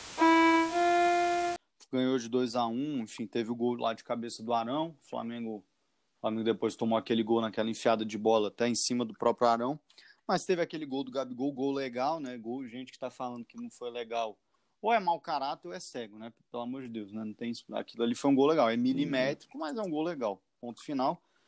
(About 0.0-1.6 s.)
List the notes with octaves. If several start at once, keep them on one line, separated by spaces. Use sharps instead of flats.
E4
F4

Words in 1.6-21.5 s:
ganhou de 2 a 1 um, enfim, teve o gol lá de cabeça do Arão, o Flamengo, o Flamengo depois tomou aquele gol naquela enfiada de bola até em cima do próprio Arão, mas teve aquele gol do Gabigol, gol legal, né, gol, gente que tá falando que não foi legal, ou é mau caráter ou é cego, né, pelo amor de Deus, né, não tem aquilo ali foi um gol legal, é milimétrico, mas é um gol legal, ponto final.